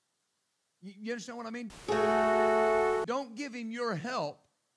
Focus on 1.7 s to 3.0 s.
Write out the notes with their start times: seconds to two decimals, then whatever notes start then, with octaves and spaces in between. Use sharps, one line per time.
1.88 A3 F#4 G#4 A4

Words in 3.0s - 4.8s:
Don't give him your help